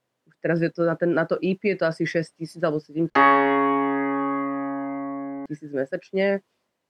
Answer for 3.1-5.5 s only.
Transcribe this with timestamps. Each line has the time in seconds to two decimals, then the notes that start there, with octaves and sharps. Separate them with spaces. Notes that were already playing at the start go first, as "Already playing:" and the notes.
3.15 C#3 G#4 C#5 A#5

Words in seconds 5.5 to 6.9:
tisíc mesačne.